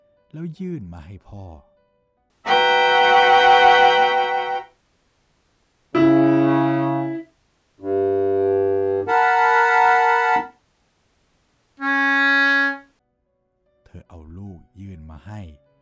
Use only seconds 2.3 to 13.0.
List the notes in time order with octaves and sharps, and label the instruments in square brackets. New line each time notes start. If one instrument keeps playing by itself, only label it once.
[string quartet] F#4 B4 E5 F#5 G5 A#5
[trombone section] C#3 [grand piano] E4
[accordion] G2
A#4 F#5 A5 B5
[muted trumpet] C#4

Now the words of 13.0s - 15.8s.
เธอเอาลูกยื่นมาให้